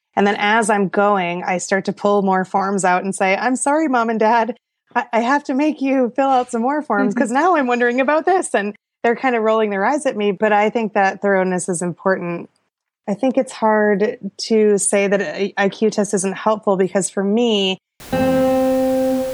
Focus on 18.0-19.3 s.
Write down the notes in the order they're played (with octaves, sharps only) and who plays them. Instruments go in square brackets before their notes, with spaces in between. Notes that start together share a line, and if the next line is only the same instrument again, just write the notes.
[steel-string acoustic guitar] C4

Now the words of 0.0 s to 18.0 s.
and then as I'm going, I start to pull more forms out and say, I'm sorry, mom and dad. I, I have to make you fill out some more forms because now I'm wondering about this. And they're kind of rolling their eyes at me. But I think that thoroughness is important. I think it's hard to say that an IQ test isn't helpful because for me,